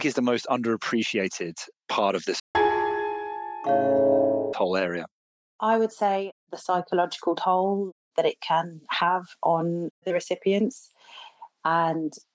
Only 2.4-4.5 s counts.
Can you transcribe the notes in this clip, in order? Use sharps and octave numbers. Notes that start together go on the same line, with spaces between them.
E4 F4 G#4 G#5 A5 G#6
A2 C#3 D#4 C#5 F5 C#6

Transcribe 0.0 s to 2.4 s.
is the most underappreciated part of this